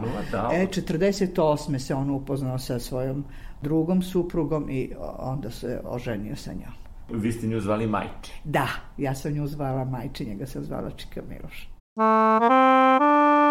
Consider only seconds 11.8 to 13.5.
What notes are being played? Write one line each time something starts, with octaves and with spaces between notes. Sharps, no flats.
A3
A#3
C4
D4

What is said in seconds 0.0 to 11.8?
Umrla, da. E, 48. se on upoznao sa svojom drugom suprugom i onda se oženio sa njom. Vi ste nju zvali Majče. Da, ja sam nju zvala Majče, njega sam zvala Čika Miloša.